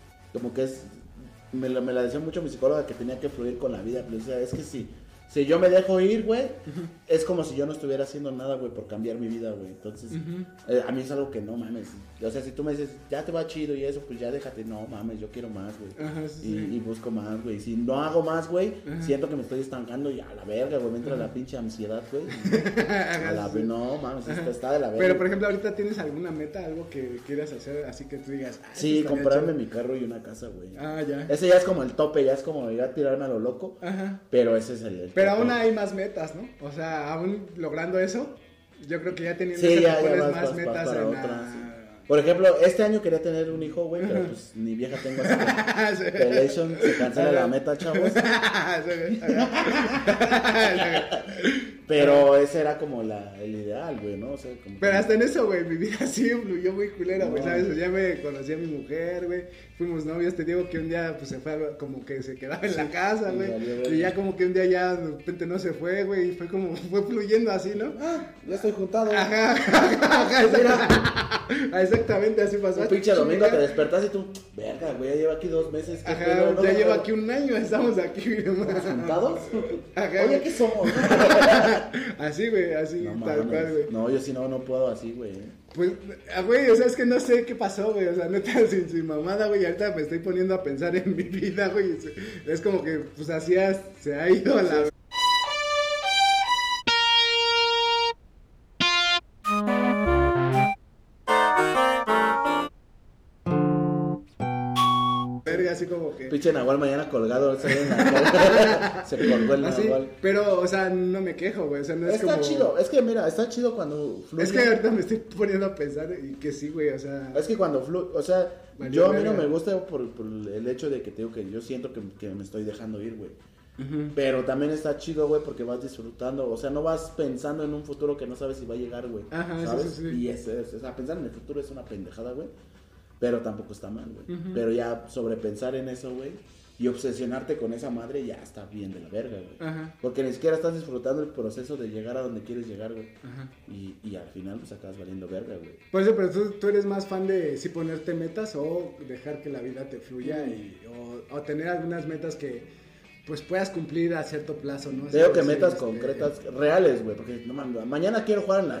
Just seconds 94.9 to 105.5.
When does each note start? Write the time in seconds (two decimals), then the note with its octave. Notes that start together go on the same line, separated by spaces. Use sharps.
95.14 B5
95.47 D5
96.04 G5
96.45 B5
96.88 A#4
98.81 F4
99.45 G#3 D#6
99.67 B3 D5
100.06 C#2 F4
100.35 C3
100.54 G#3 G5
101.28 A3 D#4 C5 D5 F#5
101.57 D#3 F#4
101.75 A#3 C4 D5 D6
102.08 E3 G3 A3 C#4 A#4
102.45 F2 D4
103.46 D3 F3
104.40 B2 G5
104.76 C#6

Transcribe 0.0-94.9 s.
Como que es. Me, la- me la decía mucho mi psicóloga que tenía que fluir con la vida. Pero es que si, si yo me dejo ir, güey, es como si yo no estuviera haciendo nada, güey, por cambiar mi vida, güey. Entonces, eh, a mí es algo que no mames. O sea, si tú me dices, ya te va chido y eso, pues ya déjate. No mames, yo quiero más, güey. Ajá, sí, y, sí. y busco más, güey. Si no hago más, güey, siento que me estoy estancando y a la verga, güey. Me entra la pinche ansiedad, güey. a la Sí. no, mames, está, está de la verga. Pero por ejemplo, ahorita tienes alguna meta, algo que quieras hacer, así que tú digas, ah, Sí, comprarme mi carro y una casa, güey. Ah, ya. Ese ya es como el tope, ya es como ir a tirarme a lo loco. Ajá. Pero ese es el. el Pero aún hay más metas, ¿no? O sea, aún logrando eso, yo creo que ya teniendo Sí, ya, vas, más vas- metas para en otra. la... sí. Por ejemplo, este año quería tener un hijo, güey, pero pues ni vieja tengo así que se cancela la meta, chavos. Pero ese era como la, el ideal, güey, ¿no? O sea, como Pero que- hasta en eso, güey, mi vida sí fluyó muy culera, güey, No. ¿sabes? Ya me conocí a mi mujer, güey, fuimos novios, te digo que un día, pues, se fue, como que se quedaba en la casa, güey, y ya como que un día ya, de repente no se fue, güey, y fue como, fue fluyendo así, ¿no? Ah, ya estoy juntado. Ajá, ajá, ajá, exactamente, exactamente así pasó. Un pinche domingo te despertas y tú, verga, güey, ya lleva aquí dos meses. ¿qué Ajá, pedo? No, ya no, lleva no. aquí un año, estamos aquí, mi hermano. ¿Juntados? Ajá. Oye, ¿qué somos? Así, güey, así, No, tal cual, güey. no, yo sí no, no puedo así, güey. Pues, ah, güey, o sea, es que no sé qué pasó, güey. O sea, neta, sin, sin mamada, güey. Ahorita me estoy poniendo a pensar en mi vida, güey. Es, como que, pues así has- se ha ido a la Sí, sí.